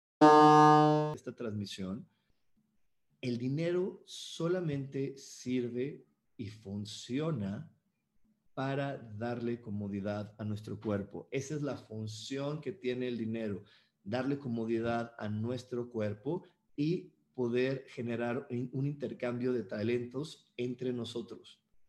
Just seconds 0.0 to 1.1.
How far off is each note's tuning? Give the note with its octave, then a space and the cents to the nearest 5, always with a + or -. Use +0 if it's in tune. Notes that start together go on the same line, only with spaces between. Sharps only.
D#3 -45